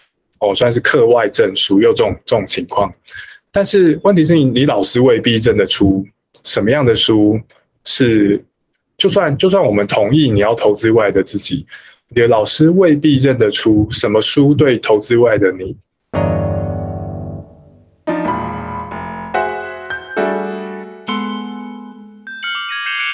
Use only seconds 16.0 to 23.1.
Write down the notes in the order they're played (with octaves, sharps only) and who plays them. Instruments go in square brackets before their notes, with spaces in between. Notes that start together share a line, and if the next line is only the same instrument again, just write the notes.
[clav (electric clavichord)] G1 E2 D4 C#5 D#5 A#5
[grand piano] F3 D4 D#4
E1 A#2 B5
F1
F#4 G#4 C5 E5 F#5 G#5
G6
G3 A3 D4 F#4 G#4 A4
[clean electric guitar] G#3 B3 A4 F#5 C6
[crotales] G6
F6 C7 C#7 F#7
D6
G#6 A#6 D#7
G6 C7 C#7 E7 F7 G7
F#6 C#7 D7 F7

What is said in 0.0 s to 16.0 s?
哦，算是课外证书，有这种这种情况。但是问题是你，你老师未必认得出什么样的书是，就算就算我们同意你要投资外的自己，你的老师未必认得出什么书对投资外的你